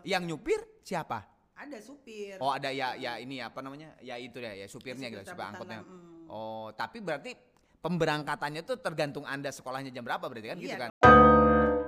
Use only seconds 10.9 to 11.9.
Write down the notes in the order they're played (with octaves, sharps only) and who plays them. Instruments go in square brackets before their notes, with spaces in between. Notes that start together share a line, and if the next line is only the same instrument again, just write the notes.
[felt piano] D2 F#5 G6 [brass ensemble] D4 D#4 F5 [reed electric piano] B4 [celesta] D#6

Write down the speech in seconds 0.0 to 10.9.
Yang nyupir siapa? ada supir Oh, ada ya ya ini apa namanya? Ya itu ya, ya supirnya Supir gitu, supir angkotnya. mm. Oh, tapi berarti pemberangkatannya tuh tergantung Anda sekolahnya jam berapa berarti kan gitu Iya kan?